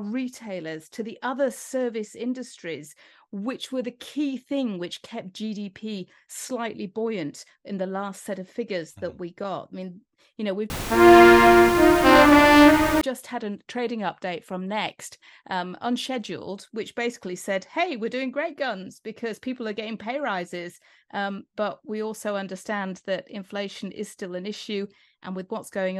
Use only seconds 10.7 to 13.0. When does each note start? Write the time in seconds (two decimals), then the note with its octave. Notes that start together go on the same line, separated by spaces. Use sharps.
10.91 A#3 F4
11.76 D#4
12.04 C4 D4
12.32 D4
12.60 D#4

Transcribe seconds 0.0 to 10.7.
retailers, to the other service industries, which were the key thing which kept GDP slightly buoyant in the last set of figures that mm-hmm. we got. I mean, you know, we've